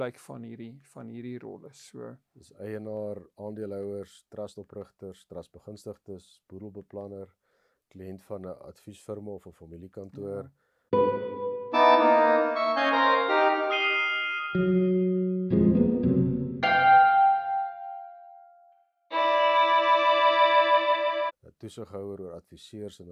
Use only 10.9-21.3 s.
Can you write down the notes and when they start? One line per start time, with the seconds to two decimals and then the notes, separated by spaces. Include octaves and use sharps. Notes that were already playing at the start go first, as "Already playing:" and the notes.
10.93 B4
11.74 B3 D#4 E4 A5 D6 E6
11.99 A#3 D#4
12.55 E5 C#6
12.76 C#4 D#5 F5 G#5 G6
12.92 A#4 C5 F5 A#5
13.29 D#4 G4 F6
13.70 D#6 F6 C7 D#7 G7
14.55 F#3
15.50 D#1 F2 F3 G#3
15.75 A#3 B3
16.03 F#1 C3 F#3
16.63 F5 G5
19.11 E4 D5